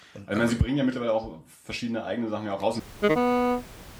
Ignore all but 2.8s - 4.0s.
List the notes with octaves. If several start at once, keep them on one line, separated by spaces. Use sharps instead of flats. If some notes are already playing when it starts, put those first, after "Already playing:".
G#3
D#3
B3